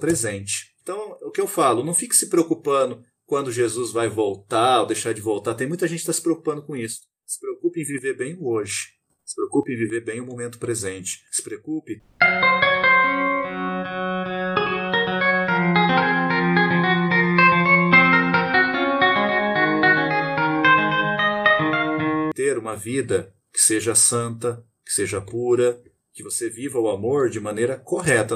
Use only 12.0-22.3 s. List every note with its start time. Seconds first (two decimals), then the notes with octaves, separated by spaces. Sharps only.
12.22 F#3 F5
12.43 C5
12.62 F#3 C#5
12.84 C5
13.04 C#4
13.44 F#3
13.85 F#3
14.26 F#3
14.57 G#4
14.66 F#3 F#4
14.94 A#4
15.07 F#3
15.21 C#5
15.48 F3 A#4
15.76 G#4
15.89 C4
15.97 A#4
16.02 G#4
16.30 F3 A#4
16.57 G#4
16.71 F3
16.84 F#4
17.11 F3 A#4
17.38 C5
17.52 F3
17.66 C#5
17.93 C4 C5
18.13 A#4
18.34 C4 A#4
18.54 F#4
18.74 C#4 F4
19.02 F#4
19.16 G#3
19.29 F#4
19.55 D#3 F#4
19.83 F#4
19.97 C#4
20.11 G#4
20.37 D#3 A#4
20.65 C5
20.78 G#3
20.91 C5
21.18 G#3 D#5
21.46 D#5
21.59 D#3
21.73 F5
22.00 D#3